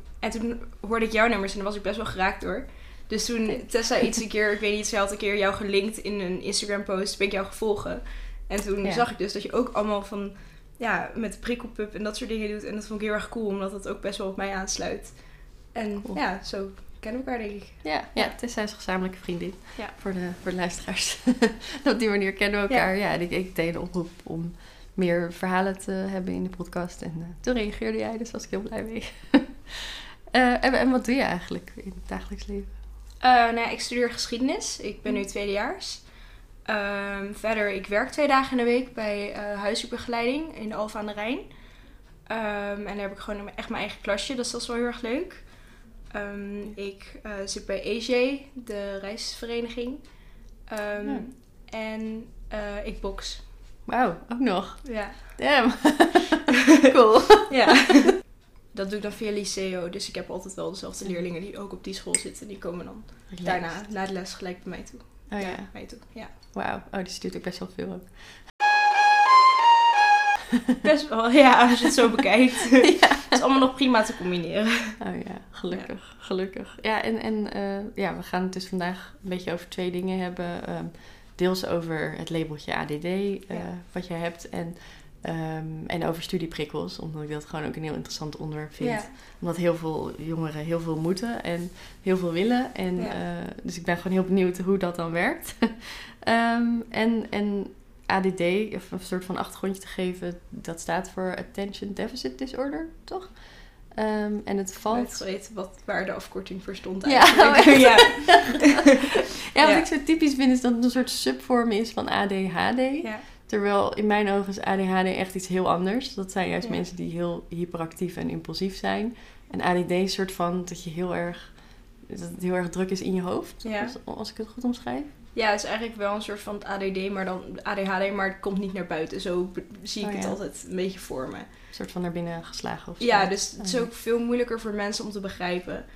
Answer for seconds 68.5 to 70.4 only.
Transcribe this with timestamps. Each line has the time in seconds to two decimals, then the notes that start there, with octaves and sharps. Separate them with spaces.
68.61 G#5
68.94 G#5
69.28 C6
69.61 A#5
69.95 G#5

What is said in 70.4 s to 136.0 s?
Best wel, ja, als je het zo bekijkt. ja. Het is allemaal nog prima te combineren. Oh ja, gelukkig, gelukkig. Ja, en, en eh, ja, we gaan het dus vandaag een beetje over twee dingen hebben. Ehm, deels over het labeltje ADD, eh, Ja. wat jij hebt. En, ehm, en over studieprikkels, omdat ik dat gewoon ook een heel interessant onderwerp vind. Ja. Omdat heel veel jongeren heel veel moeten en heel veel willen. En, Ja. eh, dus ik ben gewoon heel benieuwd hoe dat dan werkt. Ehm, en, en ADD, of een soort van achtergrondje te geven, dat staat voor Attention Deficit Disorder, toch? Ehm, en het Ik valt weet weten wat, waar de afkorting voor stond Ja, eigenlijk. oh, ja. Ja, wat Ja. ik zo typisch vind is dat het een soort subvorm is van ADHD. ja. Terwijl in mijn ogen is ADHD echt iets heel anders. Dat zijn juist Ja. mensen die heel hyperactief en impulsief zijn. En ADD is een soort van dat je heel erg, dat het heel erg druk is in je hoofd. Als ik het goed omschrijf. Ja, het is eigenlijk wel een soort van ADD, maar dan ADHD, maar het komt niet naar buiten. Zo zie ik Oh, het altijd een beetje voor me. Een soort van naar binnen geslagen of zo. Ja, dus het is Oh. ook veel moeilijker voor mensen om te begrijpen.